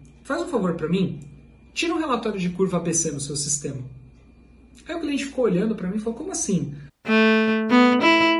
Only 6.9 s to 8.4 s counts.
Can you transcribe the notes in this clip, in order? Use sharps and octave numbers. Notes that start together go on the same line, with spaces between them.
A3
B3
E4